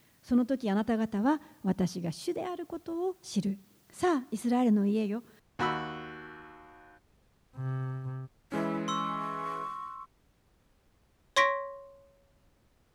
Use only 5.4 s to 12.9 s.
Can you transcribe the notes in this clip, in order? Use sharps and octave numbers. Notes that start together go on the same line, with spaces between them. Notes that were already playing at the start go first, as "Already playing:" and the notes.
D#2 F#4 B5 E6
C3
E3 G#3 C#4 E4
C6 C#6 E6
C#5 C6 C#6 A#6 B6 D7